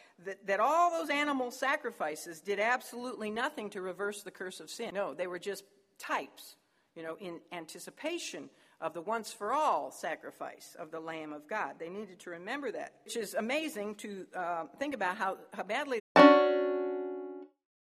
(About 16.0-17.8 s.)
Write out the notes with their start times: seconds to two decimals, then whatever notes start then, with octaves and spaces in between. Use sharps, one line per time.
16.16 C#4 D4 F#4 A5